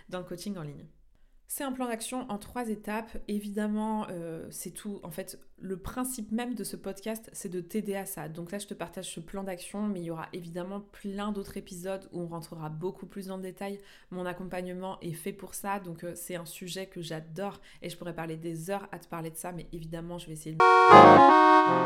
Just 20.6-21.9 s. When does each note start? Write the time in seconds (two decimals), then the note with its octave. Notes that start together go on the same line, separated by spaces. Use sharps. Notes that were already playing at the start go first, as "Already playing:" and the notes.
Already playing: F#4 A#4
20.90 G#2 D#3 F#3 A#3 F4 G#4
21.02 D#4 F#4
21.15 C#4 F4
21.28 D#4 F#4
21.67 C3 F3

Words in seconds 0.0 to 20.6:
dans le coaching en ligne. C'est un plan d'action en trois étapes. Évidemment, euh, c'est tout. En fait, le principe même de ce podcast, c'est de t'aider à ça. Donc là, je te partage ce plan d'action, mais il y aura évidemment plein d'autres épisodes où on rentrera beaucoup plus dans le détail. Mon accompagnement est fait pour ça, donc euh, c'est un sujet que j'adore et je pourrais parler des heures à te parler de ça, mais évidemment, je vais essayer de